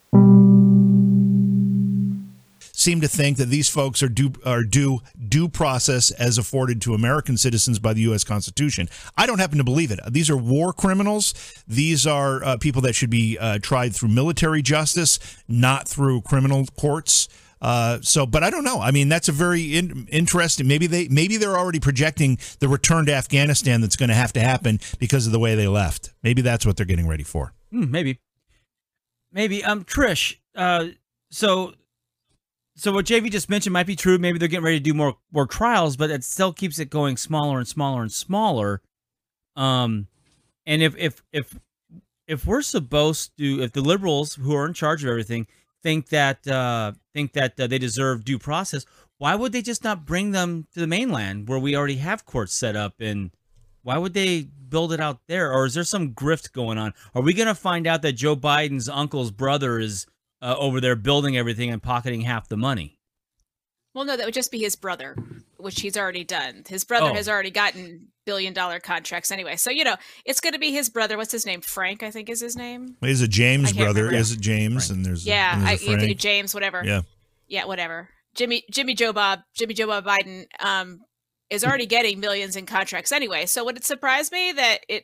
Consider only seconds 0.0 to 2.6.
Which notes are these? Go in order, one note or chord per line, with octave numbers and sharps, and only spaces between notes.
B2 G3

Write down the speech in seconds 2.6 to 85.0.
seem to think that these folks are due are due due process as afforded to American citizens by the U.S. Constitution. I don't happen to believe it. These are war criminals. These are uh, people that should be uh, tried through military justice, not through criminal courts. Uh, so, but I don't know. I mean, that's a very in, interesting. Maybe they maybe they're already projecting the return to Afghanistan that's going to have to happen because of the way they left. Maybe that's what they're getting ready for. Mm, maybe, maybe. Um, Trish. Uh, so so what JV just mentioned might be true. Maybe they're getting ready to do more more trials, but it still keeps it going smaller and smaller and smaller. Um, and if if if if we're supposed to, if the liberals who are in charge of everything think that uh, think that uh, they deserve due process, why would they just not bring them to the mainland where we already have courts set up? And why would they build it out there? Or is there some grift going on? Are we going to find out that Joe Biden's uncle's brother is uh, over there building everything and pocketing half the money? Well, no, that would just be his brother, which he's already done. His brother Oh. has already gotten billion dollar contracts anyway. So, you know, it's going to be his brother. What's his name? Frank, I think is his name. Is it James brother? remember. Is it James? And there's Yeah, and I, there's a Frank. James, whatever. Yeah. yeah, whatever. Jimmy Jimmy Joe Bob Jimmy Joe Bob Biden um is already getting millions in contracts anyway. So would it surprise me that it